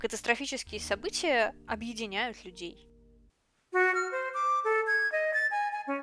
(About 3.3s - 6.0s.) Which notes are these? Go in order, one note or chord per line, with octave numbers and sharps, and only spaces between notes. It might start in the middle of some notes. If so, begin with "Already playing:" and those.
F#4
F6
C5
D6
A4
G#6
D#5
A6
G#5
G#5
C#4